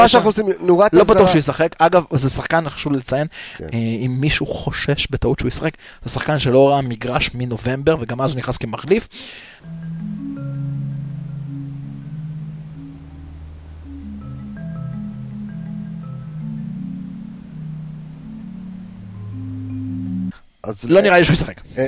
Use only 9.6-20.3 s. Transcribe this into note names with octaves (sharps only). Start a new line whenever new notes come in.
E3
E3
G#3
C#4
C#3
E3
G#3
E3
E3
C#3
C#4
E3
G#3
D#3
D#3
G#3
D#2
C#4
D#2
D#2
D#2
D#2
D#2
C#4
G#3
C3
G#3
E3
C3
G#3
C3
G#3
E3
G#3
E3
C3
D#3
A3
F#3
C4
C4
A3
F#3
D#3
F#3
A3
C4
A3
F#3
G#2
F#3
G#2
G#2
C4
G#2
C4
F#3
F#3